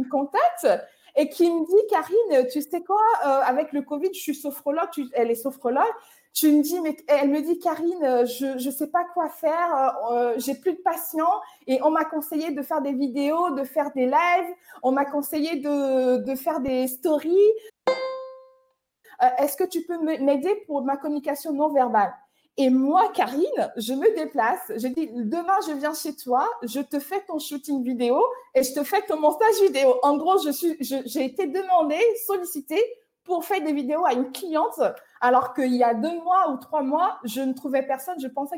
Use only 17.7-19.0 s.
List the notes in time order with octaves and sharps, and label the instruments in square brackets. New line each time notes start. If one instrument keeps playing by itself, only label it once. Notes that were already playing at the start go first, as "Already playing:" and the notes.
[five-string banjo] C5